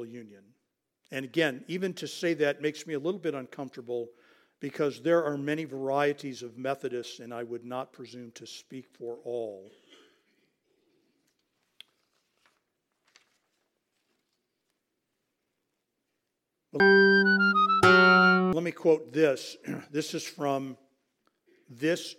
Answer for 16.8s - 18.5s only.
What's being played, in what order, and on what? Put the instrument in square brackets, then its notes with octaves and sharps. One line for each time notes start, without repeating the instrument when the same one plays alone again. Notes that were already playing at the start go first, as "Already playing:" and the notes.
Already playing: [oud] G3 [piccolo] G6
[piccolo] F#6
F6
D#6
E6
[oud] F#3 [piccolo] F6